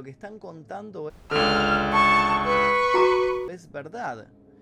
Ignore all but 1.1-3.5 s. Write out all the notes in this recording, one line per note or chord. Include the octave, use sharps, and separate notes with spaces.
C#2 D3 A4 F6
A5 C#6
B4 C#6
F#4 A#5 D6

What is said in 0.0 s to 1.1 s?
que están contando